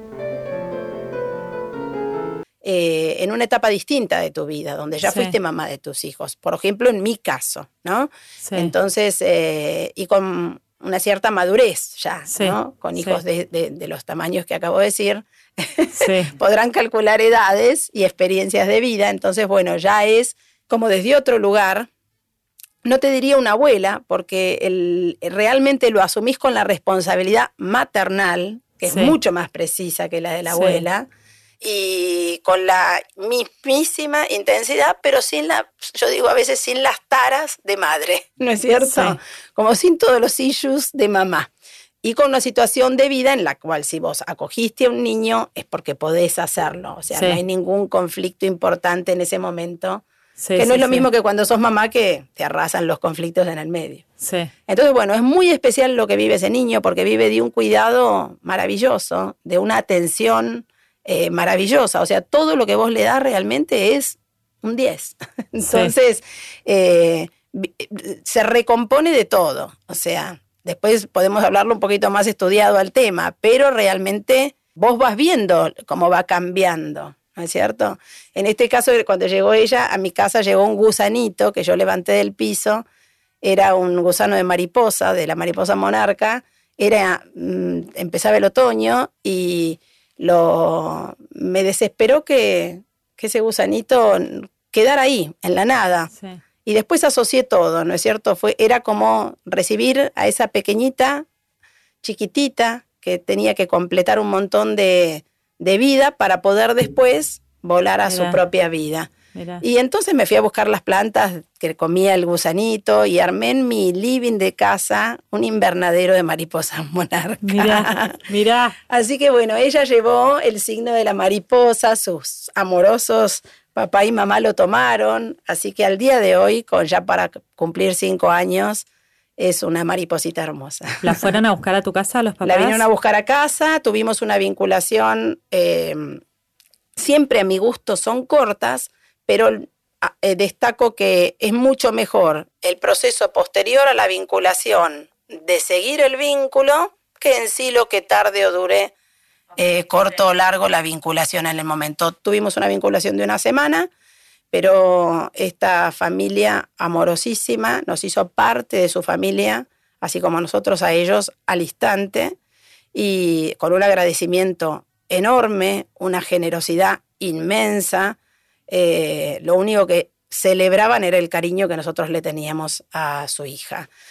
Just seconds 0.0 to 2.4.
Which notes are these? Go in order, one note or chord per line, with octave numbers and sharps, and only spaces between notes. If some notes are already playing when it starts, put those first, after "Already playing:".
Already playing: A3
C3
D5
C4
C#5
F3
A3 C5
C3
C4 B4
F3
A3 B4
C#3 A#4
C4 G#4
E3 A4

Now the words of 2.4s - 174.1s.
eh, en una etapa distinta de tu vida, donde ya fuiste mamá de tus hijos. Por ejemplo, en mi caso, ¿no? Entonces, eh, y con una cierta madurez ya, ¿no? Con hijos de, de, los tamaños que acabo de decir, podrán calcular edades y experiencias de vida. Entonces, bueno, ya es como desde otro lugar, no te diría una abuela, porque el, realmente lo asumís con la responsabilidad maternal, que es mucho más precisa que la de la abuela, y con la mismísima intensidad, pero sin la, yo digo a veces sin las taras de madre, ¿no es cierto? Como sin todos los issues de mamá. Y con una situación de vida en la cual si vos acogiste a un niño es porque podés hacerlo, o sea, no hay ningún conflicto importante en ese momento que no es lo mismo que cuando sos mamá que te arrasan los conflictos en el medio. Entonces, bueno, es muy especial lo que vive ese niño porque vive de un cuidado maravilloso, de una atención eh, maravillosa. O sea, todo lo que vos le das realmente es un 10. Entonces, eh, se recompone de todo. O sea, después podemos hablarlo un poquito más estudiado al tema, pero realmente vos vas viendo cómo va cambiando. ¿no es cierto? En este caso, cuando llegó ella, a mi casa llegó un gusanito que yo levanté del piso, era un gusano de mariposa, de la mariposa monarca, era, mm, empezaba el otoño y lo, me desesperó que, ese gusanito quedara ahí, en la nada. Y después asocié todo, ¿no es cierto? Fue, era como recibir a esa pequeñita, chiquitita, que tenía que completar un montón de, de vida para poder después volar a su propia vida. Y entonces me fui a buscar las plantas que comía el gusanito y armé en mi living de casa un invernadero de mariposas monarca. Mira, Así que bueno, ella llevó el signo de la mariposa, sus amorosos papá y mamá lo tomaron, así que al día de hoy, con ya para cumplir cinco años, es una mariposita hermosa. ¿La fueron a buscar a tu casa los papás? La vinieron a buscar a casa, tuvimos una vinculación, eh, siempre a mi gusto son cortas, pero eh, destaco que es mucho mejor el proceso posterior a la vinculación de seguir el vínculo que en sí lo que tarde o dure eh, corto o largo la vinculación en el momento. Tuvimos una vinculación de una semana, pero esta familia amorosísima nos hizo parte de su familia, así como nosotros a ellos al instante, y con un agradecimiento enorme, una generosidad inmensa. Eh, lo único que celebraban era el cariño que nosotros le teníamos a su hija.